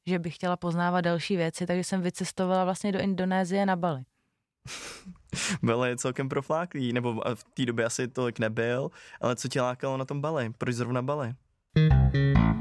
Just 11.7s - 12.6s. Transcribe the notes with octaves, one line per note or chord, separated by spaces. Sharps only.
D#3
C2
C#3
A1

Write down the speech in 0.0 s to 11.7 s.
že bych chtěla poznávat další věci, takže jsem vycestovala vlastně do Indonésie na Bali. Bali je celkem profláklý, nebo v té době asi tolik nebyl, ale co tě lákalo na tom Bali? Proč zrovna Bali?